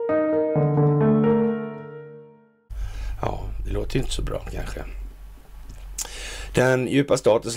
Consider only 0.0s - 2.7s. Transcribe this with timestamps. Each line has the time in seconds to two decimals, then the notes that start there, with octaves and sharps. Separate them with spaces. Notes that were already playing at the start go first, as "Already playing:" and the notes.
Already playing: A#4
0.09 D#4
0.33 A#4
0.55 D3
0.77 D3
1.01 A3
1.24 A#4